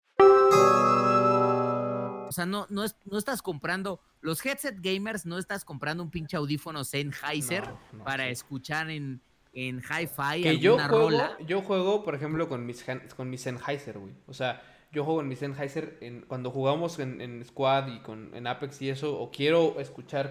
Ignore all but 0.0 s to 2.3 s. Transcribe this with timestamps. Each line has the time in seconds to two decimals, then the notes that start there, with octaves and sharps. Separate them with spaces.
0.20 G4 C5 E6
0.51 B2 G3 G#4 C#5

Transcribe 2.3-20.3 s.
sea, no, no, es- no estás comprando, los headset gamers no estás comprando un pinche audífono Sennheiser No, no, para sí. escuchar en, en hi-fi Que yo juego, rola. yo juego, por ejemplo, con mis, con mis Sennheiser, güey. O sea, yo juego en mis Sennheiser en, cuando jugamos en, en Squad y con, en Apex y eso, o quiero escuchar